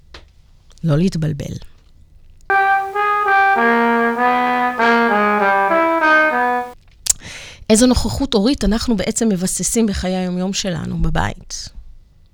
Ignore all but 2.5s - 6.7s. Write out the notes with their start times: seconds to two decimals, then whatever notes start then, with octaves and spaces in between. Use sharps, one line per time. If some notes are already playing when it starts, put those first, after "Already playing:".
Already playing: G4
2.94 G#4
3.26 G4
3.56 A#3
4.17 B3
4.78 A#3
5.09 G#3
5.40 G3
5.70 E4
6.01 D#4
6.31 B3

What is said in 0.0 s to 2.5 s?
לא להתבלבל.